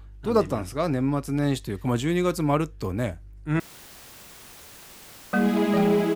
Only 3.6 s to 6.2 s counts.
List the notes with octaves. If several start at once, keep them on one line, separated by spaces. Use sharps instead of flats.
G3 G#3 A#3 E4 G#4
F3 G5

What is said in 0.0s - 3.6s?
どうだったんですか？年末年始という。か、まあ12月まるっとね、うん。